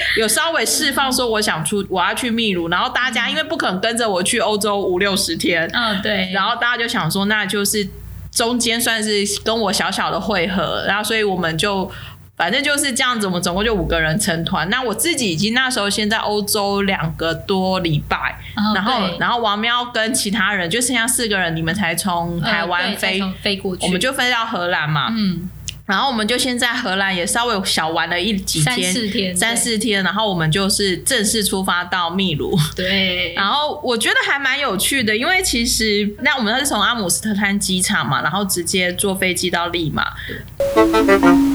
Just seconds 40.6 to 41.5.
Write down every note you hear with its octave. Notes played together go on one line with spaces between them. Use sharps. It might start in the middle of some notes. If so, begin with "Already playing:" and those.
Already playing: C#5
A3 E4
A3
C#4
G3
F3 C#4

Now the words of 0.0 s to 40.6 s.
有稍微释放说我想出我要去秘鲁，然后大家因为不可能跟着我去欧洲五六十天，嗯，对，然后大家就想说那就是中间算是跟我小小的会合，然后所以我们就。反正就是这样子，我们总共就五个人成团。那我自己已经那时候先在欧洲两个多礼拜，哦、然后然后王喵跟其他人就剩下四个人，你们才从台湾飞、呃、飞过去，我们就飞到荷兰嘛。嗯，然后我们就先在荷兰也稍微小玩了一几天，三四天，三四天，然后我们就是正式出发到秘鲁。对， 然后我觉得还蛮有趣的，因为其实那我们那是从阿姆斯特丹机场嘛，然后直接坐飞机到利马。